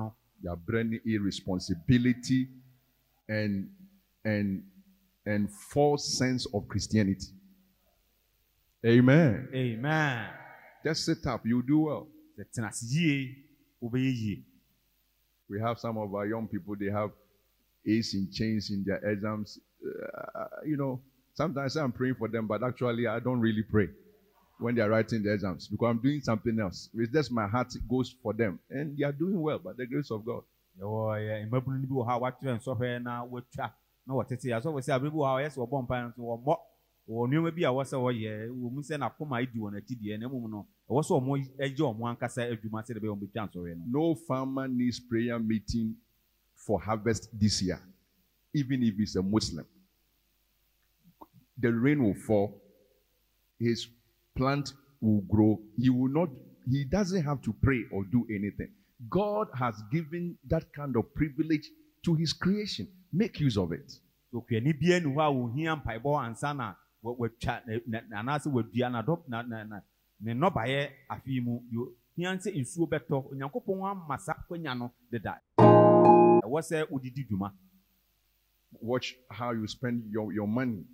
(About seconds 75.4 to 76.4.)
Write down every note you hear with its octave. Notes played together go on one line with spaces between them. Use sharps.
A#2 F3 G#3 D#4 A#5
G#5